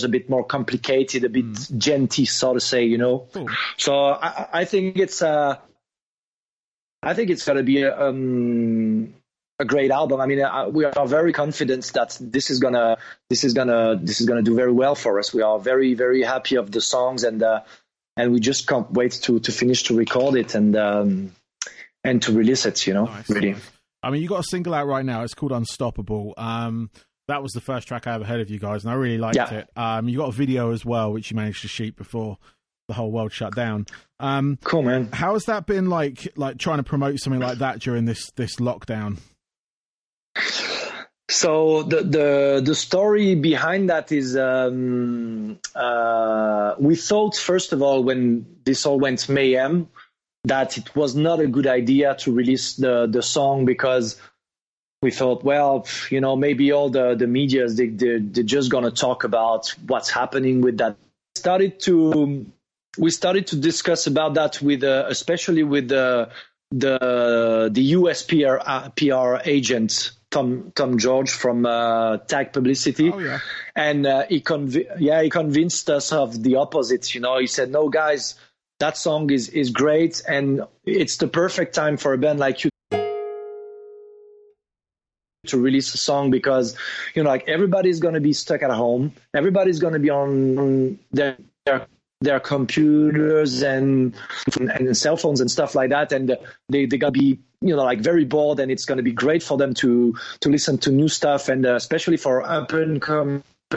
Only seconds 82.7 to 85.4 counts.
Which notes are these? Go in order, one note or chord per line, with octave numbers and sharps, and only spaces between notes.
G#4 A#4 F5